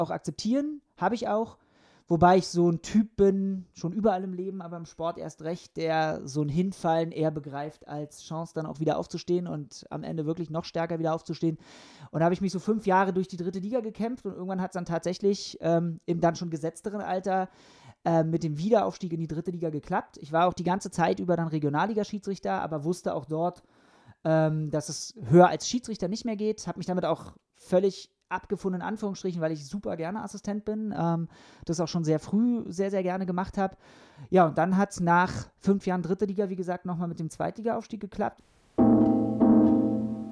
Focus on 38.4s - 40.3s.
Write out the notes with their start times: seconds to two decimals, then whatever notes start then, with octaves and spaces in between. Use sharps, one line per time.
38.78 A#2 A3 C4 D#4
39.40 A#2 A3 C4 D#4